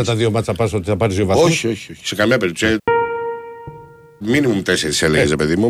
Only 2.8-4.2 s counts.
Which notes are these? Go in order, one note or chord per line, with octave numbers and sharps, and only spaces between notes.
A#4